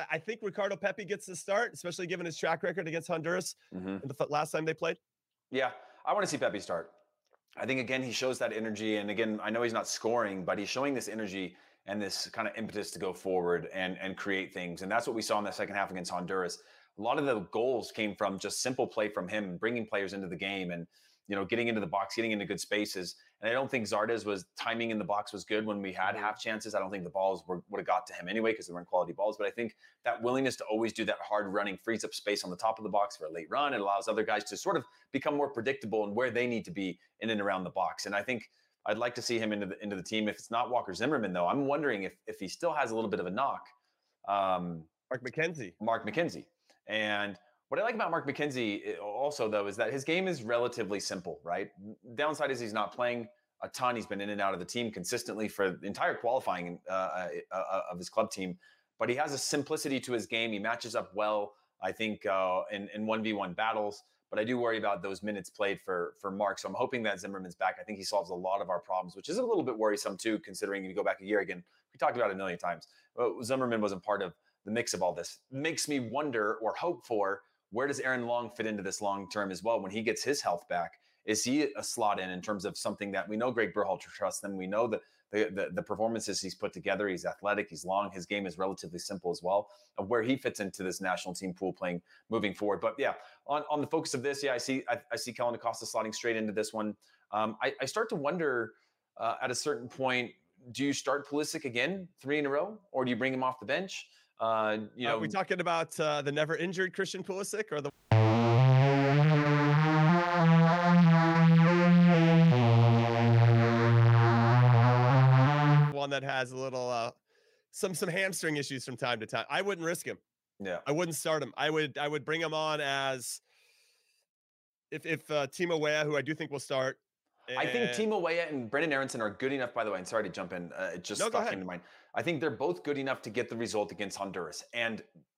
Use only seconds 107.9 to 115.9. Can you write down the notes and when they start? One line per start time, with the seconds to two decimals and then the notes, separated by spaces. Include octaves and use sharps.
108.11 A2
108.34 A#2
108.58 C3
108.82 C#3
109.13 D3
109.24 D#3
109.34 D3
109.45 D3
109.77 D#3
110.09 F3
110.40 E3
110.72 F3
111.04 E3
111.35 E3
111.67 F3
112.14 E3
112.51 B2
112.62 A#2
114.52 B2
114.74 A#2
114.83 B2
115.10 C#3
115.15 C3
115.46 D3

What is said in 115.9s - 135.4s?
one that has a little uh, some some hamstring issues from time to time? I wouldn't risk him. Yeah, I wouldn't start him. I would I would bring him on as if if uh, Timo Weah, who I do think will start. I think Timo Weah and Brenden Aaronson are good enough. By the way, and sorry to jump in, uh, it just no, stuck into mind. I think they're both good enough to get the result against Honduras, and